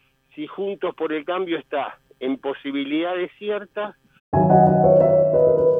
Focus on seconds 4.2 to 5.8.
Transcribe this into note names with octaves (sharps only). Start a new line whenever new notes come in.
F#2 D#3 F#3 E5 G#5
D#5 F#5
D#5 F#5
C#5 E5
C#5 E5
B4 D#5
A#4
B4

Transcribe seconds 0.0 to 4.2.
si Juntos por el Cambio está en posibilidades ciertas